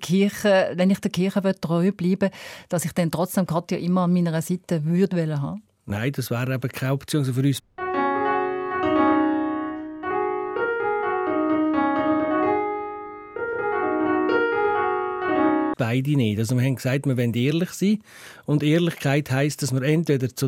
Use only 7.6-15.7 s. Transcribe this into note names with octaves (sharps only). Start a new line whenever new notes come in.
F#4
C#4
G#4
F#4
F#4
D#4
C#4
D#4
F#4
G#4
A#4
G#4
F#4
D#4
D#4
C#4
D#4
D#4
D#4
F#4
G#4
A#4
A#4
G#4
F#4
D#4
D#4
F#4
A#4
G#4
G#4
F#4
F#4
D#4
C#4
D#4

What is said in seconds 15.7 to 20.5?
beide nicht. Also wir haben gesagt, wir wollen ehrlich sein. Und Ehrlichkeit heisst, dass man entweder zu